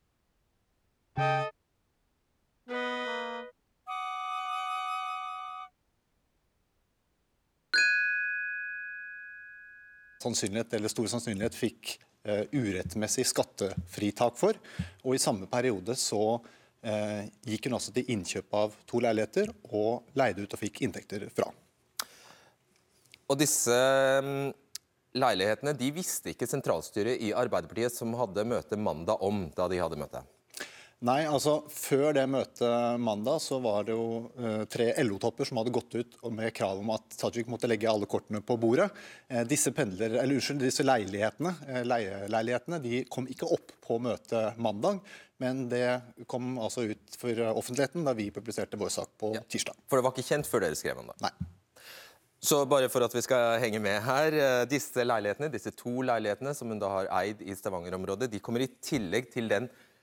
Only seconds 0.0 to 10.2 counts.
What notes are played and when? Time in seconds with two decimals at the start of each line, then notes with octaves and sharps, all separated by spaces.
1.17 C#3 A4 D#5 G5
2.69 B3 B4 D#5
3.06 A#3
3.88 F#5 D6 D#6
7.74 F#6 G#6 D#7